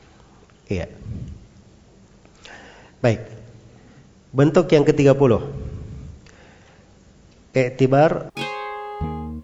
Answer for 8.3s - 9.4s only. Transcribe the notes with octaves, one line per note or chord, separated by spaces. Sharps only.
G#4 C5 C#5 G#5
D#2 D#3 A#3